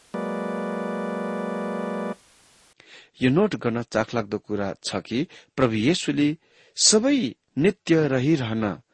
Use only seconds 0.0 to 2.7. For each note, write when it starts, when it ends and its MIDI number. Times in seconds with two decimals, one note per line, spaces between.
0.14 2.12 54
0.14 2.12 56
0.14 2.12 58
0.14 2.12 71
0.14 2.12 74